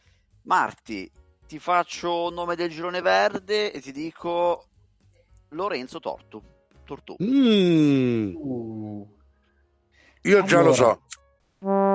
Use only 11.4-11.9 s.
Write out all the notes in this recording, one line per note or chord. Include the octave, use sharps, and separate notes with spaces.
G3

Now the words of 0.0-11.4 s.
Marti, ti faccio nome del girone verde e ti dico Lorenzo Tortu. Tortu. Mm. Uh. Io allora, già lo so.